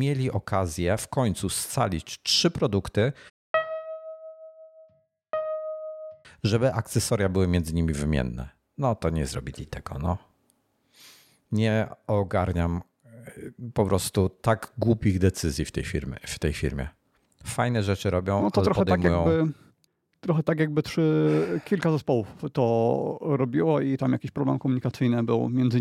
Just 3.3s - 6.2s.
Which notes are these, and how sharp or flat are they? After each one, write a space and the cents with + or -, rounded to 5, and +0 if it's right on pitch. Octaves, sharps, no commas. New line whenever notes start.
D#5 +45
D#5 +10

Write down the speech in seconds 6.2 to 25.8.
żeby akcesoria były między nimi wymienne. No to nie zrobili tego, no. Nie ogarniam e, po prostu tak głupich decyzji w tej firmie. W tej firmie. Fajne rzeczy robią, no to trochę podejmują... tak jakby, trochę tak jakby trzy, kilka zespołów to robiło i tam jakiś problem komunikacyjny był między